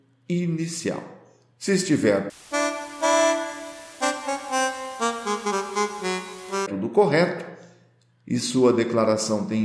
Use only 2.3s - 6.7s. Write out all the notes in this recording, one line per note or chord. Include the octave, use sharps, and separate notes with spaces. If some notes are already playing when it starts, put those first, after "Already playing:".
D4 E4
D4 E4
C4 D4
C#4
C4
A#3
G#3
G#3
G3
G#3
F#3
G3